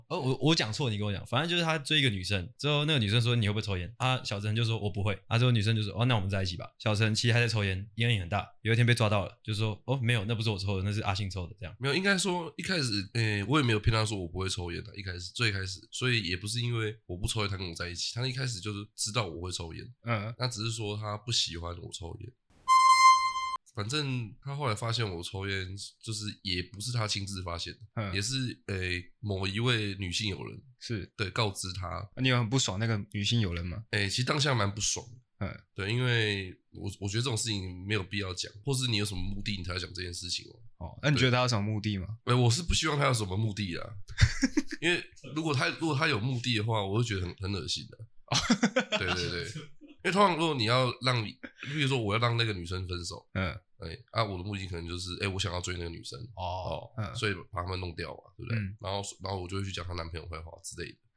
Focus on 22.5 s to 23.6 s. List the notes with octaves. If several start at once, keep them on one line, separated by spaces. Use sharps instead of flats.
C6
C6
C6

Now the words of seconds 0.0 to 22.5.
哦，我我讲错，你跟我讲。反正就是他追一个女生之后，那个女生说你会不会抽烟？啊，小陈就说我不会。啊，之后女生就说哦，那我们在一起吧。小陈其实还在抽烟，烟瘾很大。有一天被抓到了，就说哦，没有，那不是我抽的，那是阿信抽的。这样没有，应该说一开始，诶，我也没有骗他说我不会抽烟的。一开始最开始，所以也不是因为我不抽烟他跟我在一起，他一开始就是。知道我会抽烟，嗯，那只是说他不喜欢我抽烟。